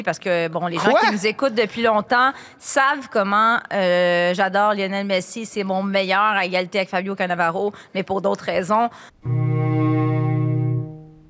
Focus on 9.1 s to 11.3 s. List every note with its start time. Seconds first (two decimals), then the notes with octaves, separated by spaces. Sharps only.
9.25 B2 D#3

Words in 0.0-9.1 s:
parce que, bon, les gens qui nous écoutent depuis longtemps savent comment euh, j'adore Lionel Messi. C'est mon meilleur à égalité avec Fabio Cannavaro, mais pour d'autres raisons.